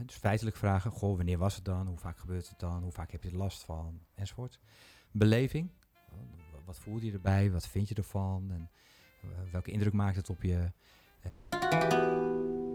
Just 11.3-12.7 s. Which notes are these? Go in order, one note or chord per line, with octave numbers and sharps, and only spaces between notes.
F4
F#4
E3
G4
B3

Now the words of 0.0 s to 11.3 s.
Dus feitelijk vragen. Goh, wanneer was het dan? Hoe vaak gebeurt het dan? Hoe vaak heb je er last van? Enzovoort. Beleving. Wa- Wat voel je erbij? Wat vind je ervan? En welke indruk maakt het op je,